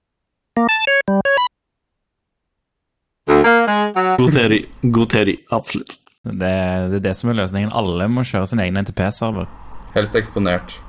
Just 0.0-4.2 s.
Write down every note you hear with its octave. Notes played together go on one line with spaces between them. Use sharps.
A#3
A5
C#5
G3
C#5
B5
D2
A#3
G#3
F#3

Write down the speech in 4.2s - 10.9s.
God teori. God teori, absolutt. Det, det er det som er løsningen. Alle må kjøre sin egen NTP-server. Helst eksponert.